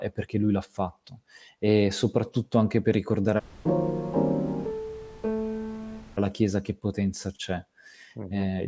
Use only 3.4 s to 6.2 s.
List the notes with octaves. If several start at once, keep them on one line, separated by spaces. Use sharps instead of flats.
D#3 F3 F#3 A#3 C5 C#5
D#3 F#3 G3 A#3 C4 C#4
A4
A3